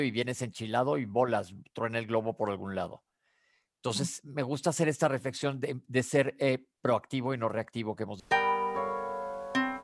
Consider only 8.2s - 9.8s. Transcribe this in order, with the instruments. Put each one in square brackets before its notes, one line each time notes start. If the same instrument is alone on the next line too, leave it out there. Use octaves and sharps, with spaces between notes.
[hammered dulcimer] G3 B3 [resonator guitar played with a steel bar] A#4 G5
[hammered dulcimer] A4 C#5 F5
[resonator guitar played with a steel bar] C4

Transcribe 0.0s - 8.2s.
y vienes enchilado y bolas, truena el globo por algún lado. Entonces, me gusta hacer esta reflexión de, ser eh, proactivo y no reactivo que hemos